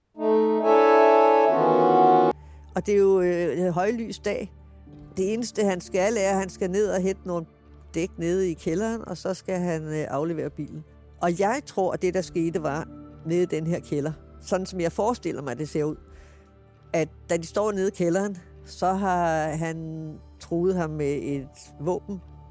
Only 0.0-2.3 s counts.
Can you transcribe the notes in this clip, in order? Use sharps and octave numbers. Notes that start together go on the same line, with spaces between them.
A3 D#4
D4 E4 A4 C#5 E5 G#5
D#3 E3 B3 C#4 F4 F#4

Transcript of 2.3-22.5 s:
Og det er jo øh, højlys dag. Det eneste, han skal, er, at han skal ned og hente nogle dæk nede i kælderen, og så skal han øh, aflevere bilen. Og jeg tror, at det, der skete, var nede i den her kælder, sådan som jeg forestiller mig, det ser ud, at da de står nede i kælderen, så har han truet ham med et våben,